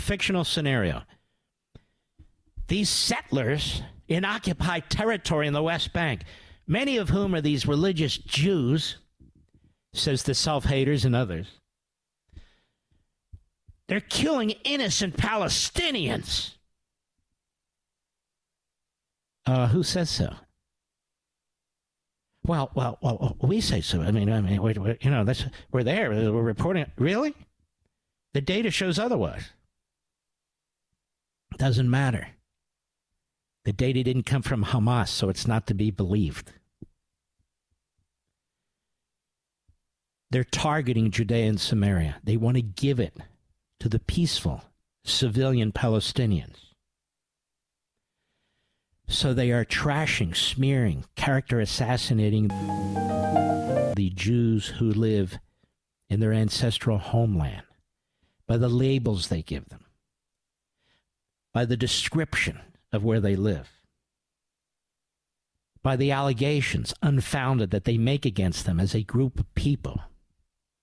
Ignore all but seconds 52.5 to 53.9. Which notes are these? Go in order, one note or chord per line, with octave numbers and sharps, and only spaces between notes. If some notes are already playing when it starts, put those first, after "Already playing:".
Already playing: G2 G#5
D#3
G#5
G2
A#3 G5
G2 D#5
G5
D#3 F5
A#3 F5
C3 C5
D5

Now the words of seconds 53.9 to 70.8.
the Jews who live in their ancestral homeland by the labels they give them, by the description of where they live, by the allegations, unfounded, that they make against them as a group of people,